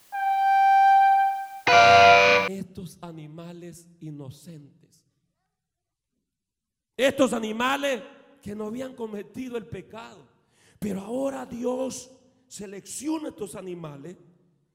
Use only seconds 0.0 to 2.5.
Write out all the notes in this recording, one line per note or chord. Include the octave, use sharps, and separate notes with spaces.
G5
B4 D5 F5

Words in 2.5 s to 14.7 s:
estos animales inocentes. Estos animales que no habían cometido el pecado. Pero ahora Dios selecciona estos animales